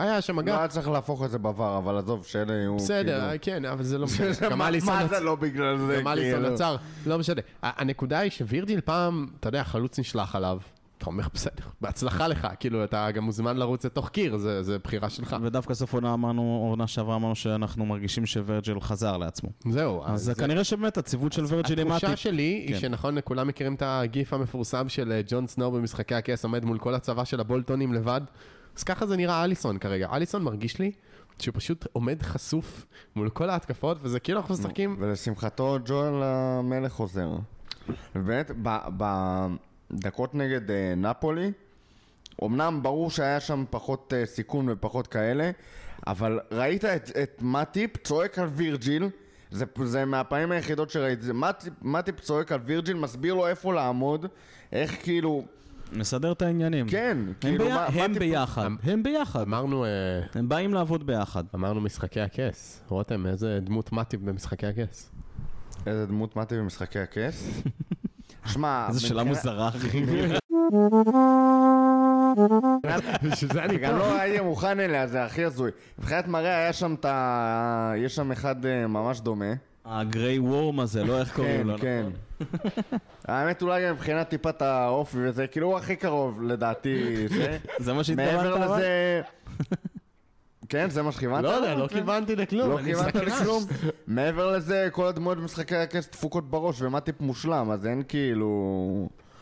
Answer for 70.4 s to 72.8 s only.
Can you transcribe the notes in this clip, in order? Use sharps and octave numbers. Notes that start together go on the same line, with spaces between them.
E4
G#3
A3
A3
C4
G#3
A3
C4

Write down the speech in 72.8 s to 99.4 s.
בשביל זה אני גם פה. לא היה מוכן אליה, זה הכי הזוי. מבחינת מראה היה שם את ה... יש שם אחד אה, ממש דומה. הגריי וורם הזה, לא איך כן, קוראים לו. כן. האמת אולי גם מבחינת טיפת האופי וזה, כאילו הוא הכי קרוב לדעתי. זה. זה מה שהתכוונת? מעבר? לזה... כן, זה מה שכיוונת? לא יודע? לא כיוונתי לכלום. לא כיוונת. לכלום. מעבר לזה, כל הדמויות במשחקי הכס דפוקות בראש, ומטיפ מושלם, אז אין כאילו...